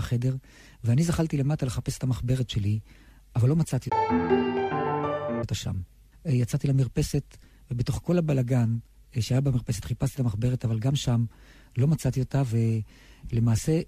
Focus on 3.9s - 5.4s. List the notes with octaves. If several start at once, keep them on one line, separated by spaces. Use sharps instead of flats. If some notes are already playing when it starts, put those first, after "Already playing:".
A4
E2
G4
G5
D3
A4
D5
A#2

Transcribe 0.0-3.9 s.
החדר, ואני זחלתי למטה לחפש את המחברת שלי, אבל לא מצאתי